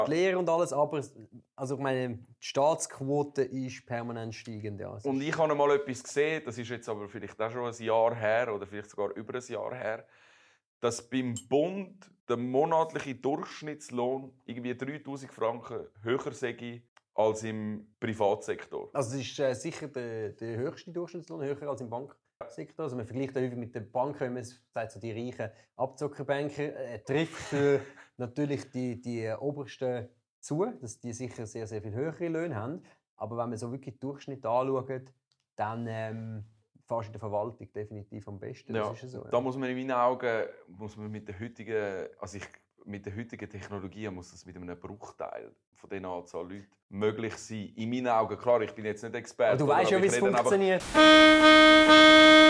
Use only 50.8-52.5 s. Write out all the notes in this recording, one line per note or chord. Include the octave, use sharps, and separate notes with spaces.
D#4
D#4
D#4